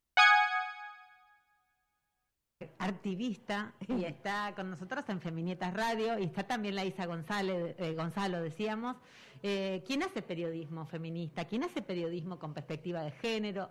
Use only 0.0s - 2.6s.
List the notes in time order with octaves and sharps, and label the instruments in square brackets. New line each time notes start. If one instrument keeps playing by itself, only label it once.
[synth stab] F#5 G#5 D#6 G#6 C#7